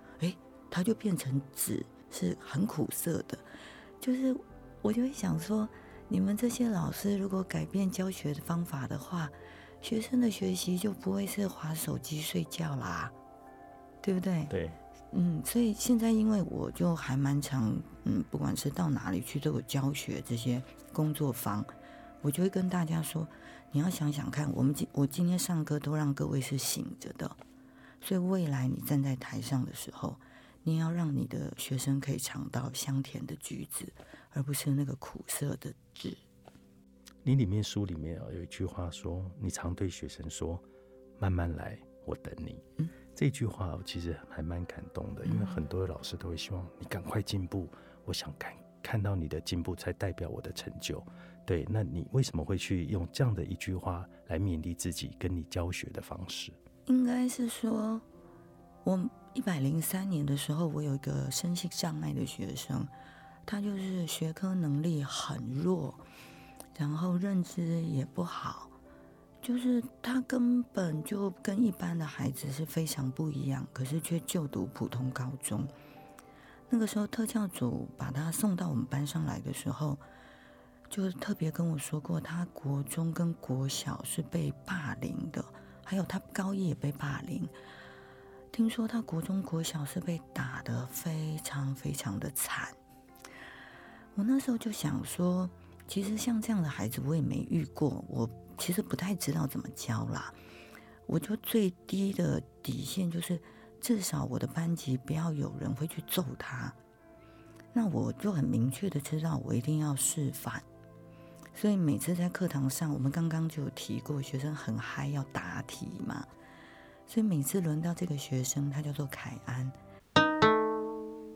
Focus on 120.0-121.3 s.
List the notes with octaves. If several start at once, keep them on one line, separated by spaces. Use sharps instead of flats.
D#4
A3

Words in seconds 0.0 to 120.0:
哎，它就变成枳，是很苦涩的。就是我就会想说，你们这些老师如果改变教学的方法的话。学生的学习就不会是划手机睡觉啦，对不对？对，嗯，所以现在因为我就还蛮常，嗯，不管是到哪里去都有教学这些工作坊，我就会跟大家说，你要想想看，我们今我今天上课都让各位是醒着的，所以未来你站在台上的时候，你要让你的学生可以尝到香甜的橘子，而不是那个苦涩的纸。你里面书里面啊有一句话说，你常对学生说：“慢慢来，我等你。”嗯，这句话其实还蛮感动的，因为很多的老师都会希望你赶快进步。我想看看到你的进步，才代表我的成就。对，那你为什么会去用这样的一句话来勉励自己，跟你教学的方式？应该是说，我一百零三年的时候，我有一个身心障碍的学生，他就是学科能力很弱。然后认知也不好，就是他根本就跟一般的孩子是非常不一样，可是却就读普通高中。那个时候特教组把他送到我们班上来的时候，就特别跟我说过，他国中跟国小是被霸凌的，还有他高一也被霸凌。听说他国中国小是被打得非常非常的惨。我那时候就想说。其实像这样的孩子，我也没遇过。我其实不太知道怎么教啦。我就最低的底线就是，至少我的班级不要有人会去揍他。那我就很明确的知道，我一定要示范。所以每次在课堂上，我们刚刚就有提过，学生很嗨要答题嘛。所以每次轮到这个学生，他叫做凯安，